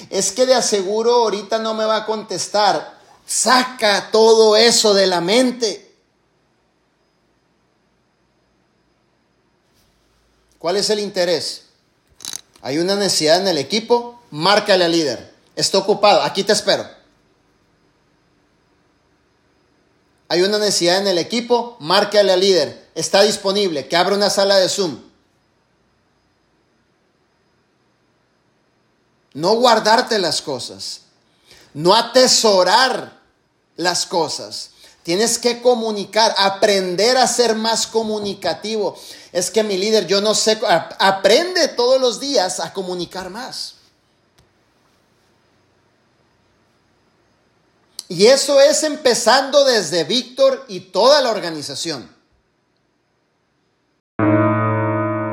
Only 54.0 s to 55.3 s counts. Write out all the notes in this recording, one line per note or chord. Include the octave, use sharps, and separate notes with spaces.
A2 D#4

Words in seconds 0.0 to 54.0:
Es que de aseguro ahorita no me va a contestar. Saca todo eso de la mente. ¿Cuál es el interés? Hay una necesidad en el equipo, márcale al líder. Está ocupado, aquí te espero. Hay una necesidad en el equipo, márcale al líder. Está disponible, que abra una sala de Zoom. No guardarte las cosas. no atesorar las cosas. Tienes que comunicar, aprender a ser más comunicativo. Es que mi líder, yo no sé, aprende todos los días a comunicar más. Y eso es empezando desde Víctor y toda la organización.